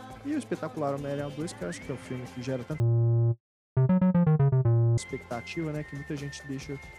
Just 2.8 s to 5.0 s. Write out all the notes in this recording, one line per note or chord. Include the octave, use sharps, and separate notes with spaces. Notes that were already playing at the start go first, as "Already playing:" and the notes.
Already playing: A#2
C3
F#3
F#3
F3
D#3
C#3
C3
A#2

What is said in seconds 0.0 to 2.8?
e o espetacular Homem-Aranha 2, que eu acho que é um filme que gera tanta